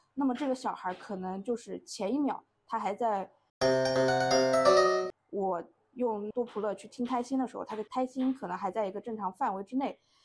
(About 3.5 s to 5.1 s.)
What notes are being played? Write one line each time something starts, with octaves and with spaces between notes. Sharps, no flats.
C3 G5
G5
C3
F#5
F#5
C3 F5
E5
F#3 D5
D#5